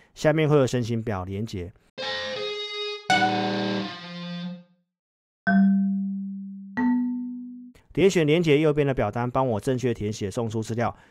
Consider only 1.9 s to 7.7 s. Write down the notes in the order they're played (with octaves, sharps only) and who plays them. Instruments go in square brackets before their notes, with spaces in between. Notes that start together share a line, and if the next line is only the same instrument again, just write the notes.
[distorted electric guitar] C5 G#5
G#4
[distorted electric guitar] G3 D#4 [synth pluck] F#5
[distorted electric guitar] F3
[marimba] G3
B3